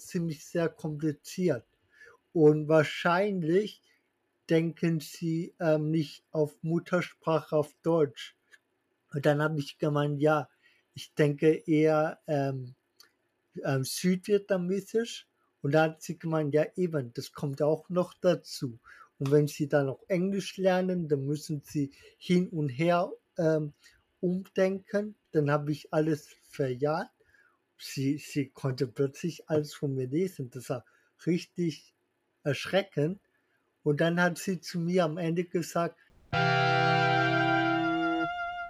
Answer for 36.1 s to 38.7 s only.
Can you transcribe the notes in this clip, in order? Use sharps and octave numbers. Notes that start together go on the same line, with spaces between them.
C3 E3 F5 G5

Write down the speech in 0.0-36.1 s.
ziemlich sehr kompliziert. Und wahrscheinlich denken sie ähm, nicht auf Muttersprache auf Deutsch. Und dann habe ich gemeint, ja, ich denke eher ähm, ähm, südvietnamesisch. Und da hat sie gemeint, ja eben, das kommt auch noch dazu. Und wenn Sie dann noch Englisch lernen, dann müssen Sie hin und her ähm, umdenken. Dann habe ich alles verjagt. Sie, sie konnte plötzlich alles von mir lesen. Das war richtig erschreckend. Und dann hat sie zu mir am Ende gesagt,